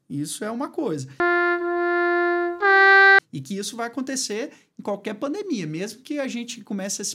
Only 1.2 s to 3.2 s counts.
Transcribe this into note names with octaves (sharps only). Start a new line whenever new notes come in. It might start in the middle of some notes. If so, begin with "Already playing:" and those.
Already playing: F4
F4
G4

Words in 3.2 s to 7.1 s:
E que isso vai acontecer em qualquer pandemia, mesmo que a gente comece a se